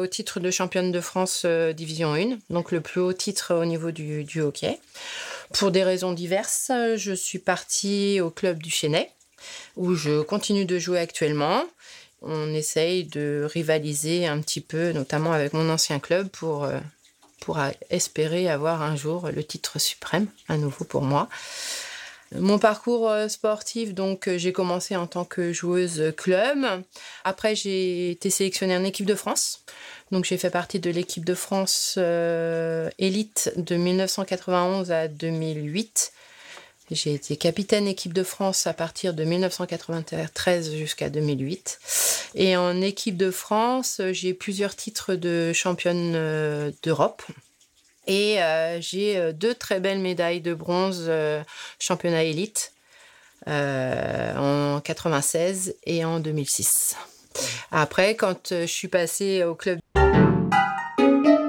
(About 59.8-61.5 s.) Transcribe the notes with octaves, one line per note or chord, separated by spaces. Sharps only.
C#2 C#3 G4 A5 A#5 F6
A#2 D3 E3 F#3 G3 A3
G5 G#5 B5 D#6 F6 F#6
A#5
B3 C#4 G#4 D#6
D4 D#5 E5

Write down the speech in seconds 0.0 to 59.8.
au titre de championne de France Division 1, donc le plus haut titre au niveau du, hockey. Pour des raisons diverses, je suis partie au club du Chesnay où je continue de jouer actuellement. On essaye de rivaliser un petit peu, notamment avec mon ancien club, pour, euh, espérer avoir un jour le titre suprême, à nouveau pour moi. Mon parcours euh, sportif, donc euh, j'ai commencé en tant que joueuse club. Après, j'ai été sélectionnée en équipe de France. Donc j'ai fait partie de l'équipe de France élite de 1991 à 2008. J'ai été capitaine équipe de France à partir de 1993 jusqu'à 2008. Et en équipe de France, j'ai plusieurs titres de championne euh, d'Europe. Et euh, j'ai euh, deux très belles médailles de bronze championnat élite en 96 et en 2006. Après, quand je suis passée au club